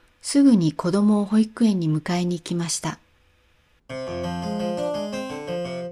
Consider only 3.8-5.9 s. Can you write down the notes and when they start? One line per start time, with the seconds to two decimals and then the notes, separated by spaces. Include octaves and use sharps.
3.90 C3
4.07 F2
4.24 F3
4.42 G#3
4.60 F3
4.77 D4
4.94 G#3
5.13 C4
5.30 D3
5.48 F3
5.65 C3